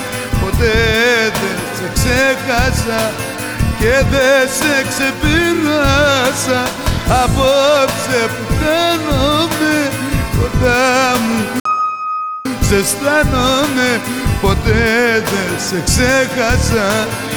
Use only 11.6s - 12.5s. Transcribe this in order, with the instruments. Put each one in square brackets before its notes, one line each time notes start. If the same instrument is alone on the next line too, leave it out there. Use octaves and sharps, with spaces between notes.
[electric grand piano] D#6